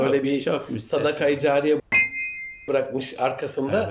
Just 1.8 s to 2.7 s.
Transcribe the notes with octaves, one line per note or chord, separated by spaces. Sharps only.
C7 D#7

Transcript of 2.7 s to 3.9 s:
bırakmış arkasında.